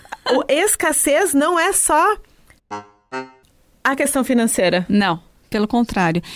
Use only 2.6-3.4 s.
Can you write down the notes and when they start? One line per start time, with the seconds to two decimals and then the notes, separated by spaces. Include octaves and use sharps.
2.71 G#2
3.12 C3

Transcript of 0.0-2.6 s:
o escassez não é só